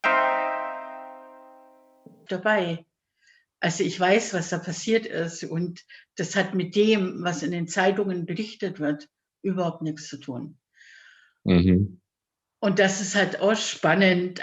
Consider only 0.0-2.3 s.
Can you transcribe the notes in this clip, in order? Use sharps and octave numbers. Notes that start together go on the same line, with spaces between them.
C4 D#4 E5 F5 G5